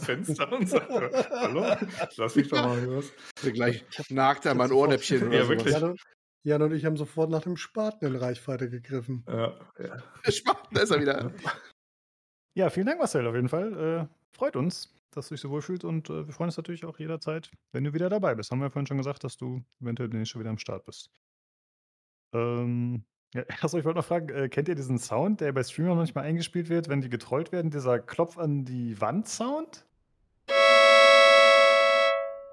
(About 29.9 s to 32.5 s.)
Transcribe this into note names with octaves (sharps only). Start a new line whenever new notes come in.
C#5 E5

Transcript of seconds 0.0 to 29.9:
Fenster und sagt, hallo, lass mich doch mal los. gleich nagt er mein Ohrläppchen oder Ja, wirklich. Jan und, ich haben sofort nach dem Spaten in Reichweite gegriffen. Ja, ja. Spannend, da ist er wieder. Ja, vielen Dank, Marcel, auf jeden Fall. Äh, freut uns, dass du dich so wohlfühlst und äh, wir freuen uns natürlich auch jederzeit, wenn du wieder dabei bist. Haben wir vorhin schon gesagt, dass du eventuell demnächst schon wieder am Start bist. Ähm, ja, achso, ich wollte noch fragen, äh, kennt ihr diesen Sound, der bei Streamern manchmal eingespielt wird, wenn die getrollt werden? Dieser Klopf an die Wand-Sound?